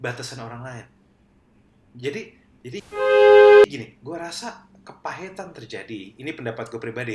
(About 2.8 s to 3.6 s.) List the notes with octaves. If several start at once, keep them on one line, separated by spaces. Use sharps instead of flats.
G#4 C5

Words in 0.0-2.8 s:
batasan orang lain. Jadi, jadi